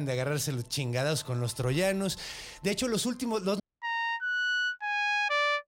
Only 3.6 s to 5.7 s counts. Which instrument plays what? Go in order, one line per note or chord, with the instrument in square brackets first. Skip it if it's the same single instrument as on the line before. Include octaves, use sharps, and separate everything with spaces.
[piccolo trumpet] A#5
F#6
G#5
D5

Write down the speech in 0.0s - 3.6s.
de agarrarse los chingados con los troyanos. De hecho, los últimos, los